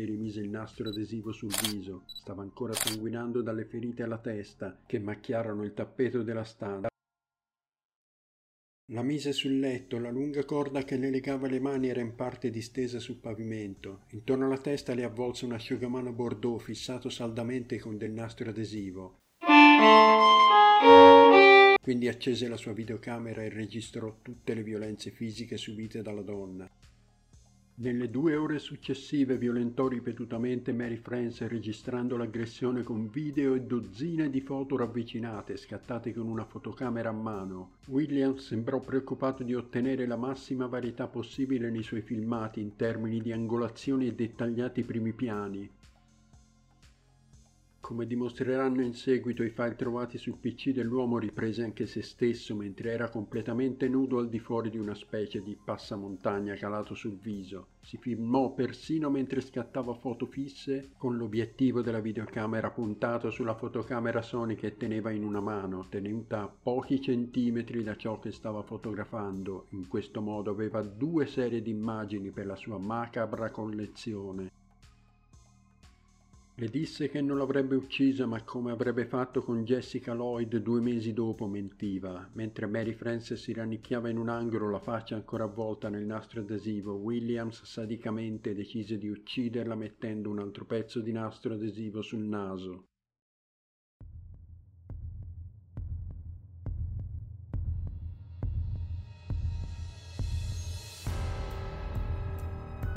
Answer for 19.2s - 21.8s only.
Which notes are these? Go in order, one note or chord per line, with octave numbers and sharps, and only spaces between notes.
D4 F4
A3 C6
C6
G#4
C#4 A#4
G4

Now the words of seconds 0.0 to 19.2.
rimise il nastro adesivo sul viso. Stava ancora sanguinando dalle ferite alla testa che macchiarono il tappeto della stanza. La mise sul letto, la lunga corda che le legava le mani era in parte distesa sul pavimento. Intorno alla testa le avvolse un asciugamano bordeaux fissato saldamente con del nastro adesivo.